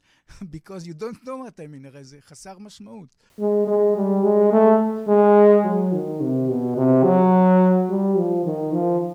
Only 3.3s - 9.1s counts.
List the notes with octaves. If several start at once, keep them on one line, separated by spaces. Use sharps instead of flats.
G#3
G#3
G3
G#3
A3
G#3
F#3
D#3
C3
B2
C3
F#3
G3
F3
D#3
F3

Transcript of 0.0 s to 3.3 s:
Because you don't know what I mean, הרי זה חסר משמעות.